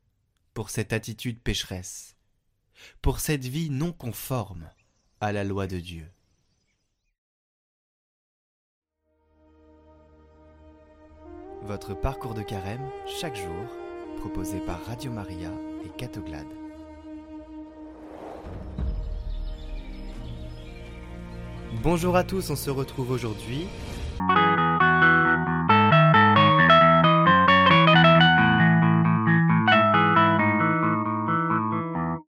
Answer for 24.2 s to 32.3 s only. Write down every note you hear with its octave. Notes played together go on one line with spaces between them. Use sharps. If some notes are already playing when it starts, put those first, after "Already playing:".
Already playing: F#2
F#4
E3 G#4
E2 G#4
E2 F#4
E3
E2
E2
G#2 A4
D#3 E5
G#2 A4
D#3 C#5
E2
E5
E2
E3 D#5
F#2 C5
F#2 C#5
C5
E3 C#5
D#5
E2 F#5
E5
E2
F#5
A2
E3
A2
A2
E3
A2
F#5
G#2 E5
E3 G#4
G#2 E4
A2 D#4
E3
A2
A2
E3
A2
E3
E2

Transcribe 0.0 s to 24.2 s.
pour cette attitude pécheresse, pour cette vie non conforme à la loi de Dieu. Votre parcours de carême chaque jour, proposé par Radio Maria et Catoglade. Bonjour à tous, on se retrouve aujourd'hui